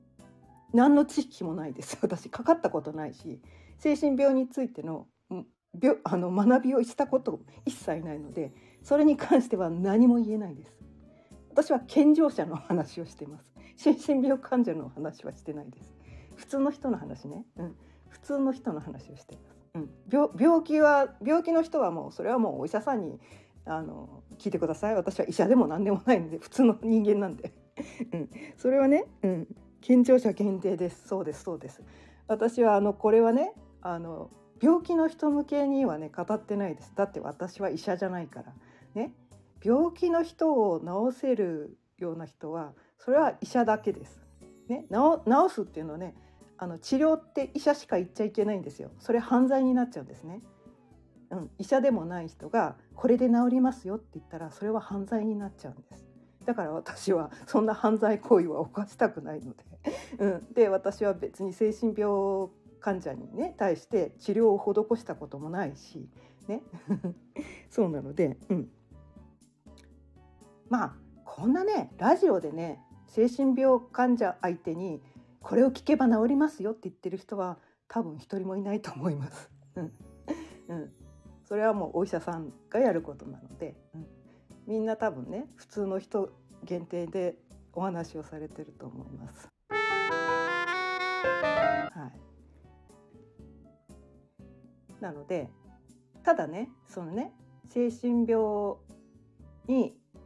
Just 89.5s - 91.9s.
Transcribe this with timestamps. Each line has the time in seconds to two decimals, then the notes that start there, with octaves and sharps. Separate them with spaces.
89.71 G#4 A4
89.90 G4
90.09 E4 B4
90.28 B4
90.48 F4
90.66 F4
90.73 F#4
90.99 F#4
91.24 F4 C5
91.42 D4 D#5
91.57 E5
91.62 D#4 F5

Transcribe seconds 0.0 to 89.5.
何の知識もないです。私かかったことないし精神病についての病あの学びをしたこと一切ないのでそれに関しては何も言えないです。私は健常者の話をしてます。精神病患者の話はしてないです。普通の人の話ね、うん、普通の人の話をしています。うん、病病気は病気の人はもうそれはもうお医者さんにあの聞いてください。私は医者でも何でもないんで普通の人間なんで、うん、それはね、うん、健常者限定です。そうですそうです。私はあのこれはねあの病気の人向けにはね語ってないです。だって私は医者じゃないから。ね。病気の人を治せるような人はそれは医者だけです。ね、治すっていうのはねあの治療って医者しか言っちゃいけないんですよ。それ犯罪になっちゃうんですね、うん、医者でもない人がこれで治りますよって言ったらそれは犯罪になっちゃうんです。だから私はそんな犯罪行為は犯したくないので、うん、で私は別に精神病患者にね対して治療を施したこともないしね。そうなので、うん、まあこんなねラジオでね精神病患者相手にこれを聞けば治りますよって言ってる人は多分一人もいないと思います。うん、それはもうお医者さんがやることなので、うん、みんな多分ね普通の人限定でお話をされてると思います。